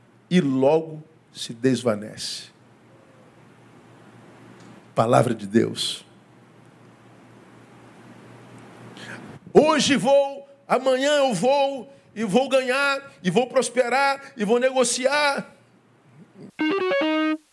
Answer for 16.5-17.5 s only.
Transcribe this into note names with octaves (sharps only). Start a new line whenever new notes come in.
D#4
G4
F#4
C#5
D#4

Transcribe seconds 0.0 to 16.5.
e logo se desvanece. Palavra de Deus. Hoje vou, amanhã eu vou, e vou ganhar, e vou prosperar, e vou negociar.